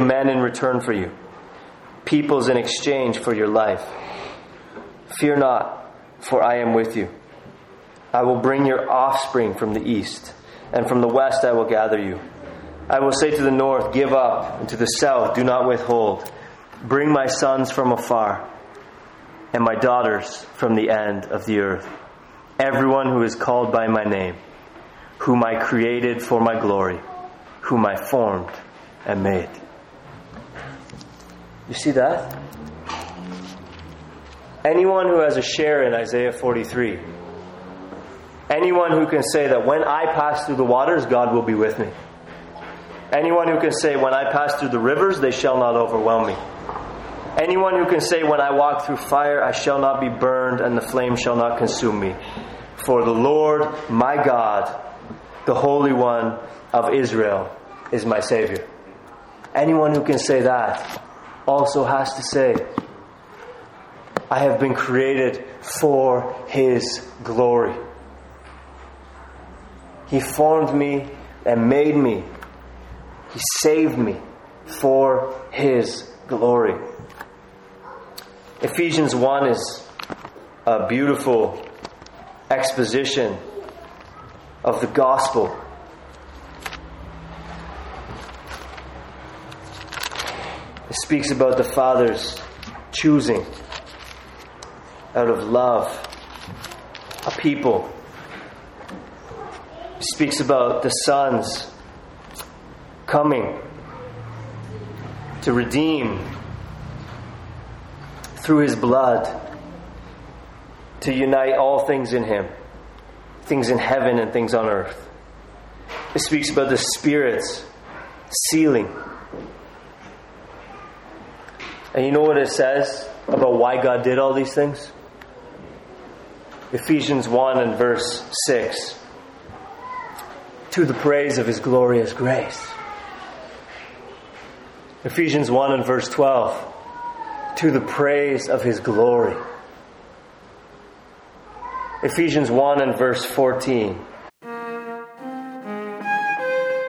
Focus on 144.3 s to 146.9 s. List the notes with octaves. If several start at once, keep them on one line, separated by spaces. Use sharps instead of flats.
A#3
C4
G#3
G#5
C5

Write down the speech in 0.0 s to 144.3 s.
men in return for you, peoples in exchange for your life. Fear not, for I am with you. I will bring your offspring from the east, and from the west I will gather you. I will say to the north, Give up, and to the south, Do not withhold. Bring my sons from afar, and my daughters from the end of the earth. Everyone who is called by my name, whom I created for my glory, whom I formed and made. You see that? Anyone who has a share in Isaiah 43, anyone who can say that when I pass through the waters, God will be with me. Anyone who can say, when I pass through the rivers, they shall not overwhelm me. Anyone who can say, when I walk through fire, I shall not be burned, and the flame shall not consume me. For the Lord my God, the Holy One of Israel, is my Savior. Anyone who can say that also has to say, I have been created for His glory. He formed me and made me. He saved me for His glory. Ephesians 1 is a beautiful exposition of the gospel It speaks about the Father's choosing out of love a people. It speaks about the Son's coming to redeem through his blood, to unite all things in him, things in heaven and things on earth. It speaks about the Spirit's sealing and you know what it says about why God did all these things? Ephesians 1 and verse 6. To the praise of his glorious grace. Ephesians 1 and verse 12. To the praise of his glory. Ephesians 1 and verse 14.